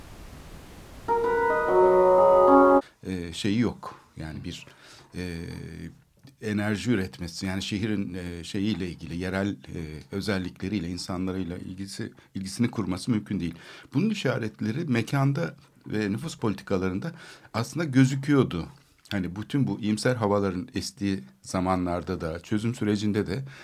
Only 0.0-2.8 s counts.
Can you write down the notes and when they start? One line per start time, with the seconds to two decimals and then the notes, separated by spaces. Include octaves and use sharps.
1.08 A#4
1.24 B4
1.50 D#5
1.68 F#3
2.18 G#4
2.47 C#4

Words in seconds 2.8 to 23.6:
e, şeyi yok. Yani bir e, enerji üretmesi yani şehrin e, şeyiyle ilgili yerel e, özellikleriyle insanlarıyla ilgisi ilgisini kurması mümkün değil. Bunun işaretleri mekanda ve nüfus politikalarında aslında gözüküyordu. Hani bütün bu iyimser havaların estiği zamanlarda da çözüm sürecinde de